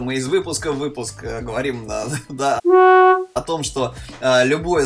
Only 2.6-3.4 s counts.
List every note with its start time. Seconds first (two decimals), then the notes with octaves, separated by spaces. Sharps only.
2.65 F4
2.70 F#4